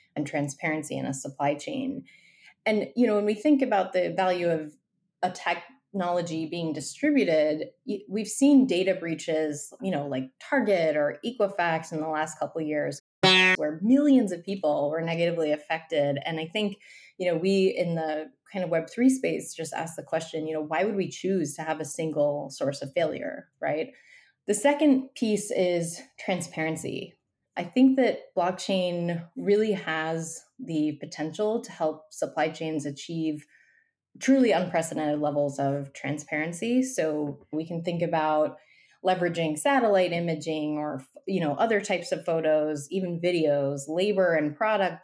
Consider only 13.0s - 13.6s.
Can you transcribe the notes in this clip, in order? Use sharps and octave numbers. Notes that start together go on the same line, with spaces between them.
F#3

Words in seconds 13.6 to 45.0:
where millions of people were negatively affected. And I think, you know, we in the kind of Web3 space just asked the question, you know, why would we choose to have a single source of failure, right? The second piece is transparency. I think that blockchain really has the potential to help supply chains achieve truly unprecedented levels of transparency. So we can think about leveraging satellite imaging or you know other types of photos even videos labor and product